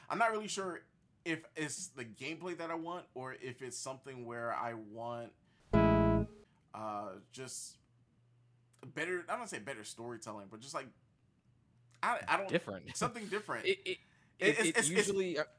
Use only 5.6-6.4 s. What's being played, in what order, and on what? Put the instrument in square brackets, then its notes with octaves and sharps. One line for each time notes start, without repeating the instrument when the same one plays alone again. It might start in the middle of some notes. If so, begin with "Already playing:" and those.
[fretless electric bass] A1 [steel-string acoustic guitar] G#3 [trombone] E4